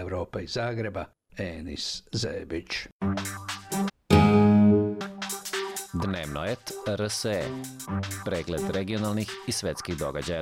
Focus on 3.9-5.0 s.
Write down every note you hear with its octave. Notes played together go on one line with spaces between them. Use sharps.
G#2 G#3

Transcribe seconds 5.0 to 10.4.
Dnevno et RSE. Pregled regionalnih i svetskih događaja